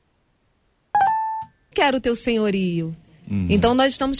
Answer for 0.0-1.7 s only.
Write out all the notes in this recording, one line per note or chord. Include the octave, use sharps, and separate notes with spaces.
G#5
G5
A5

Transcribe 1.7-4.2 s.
quero o teu senhorio. Então nós estamos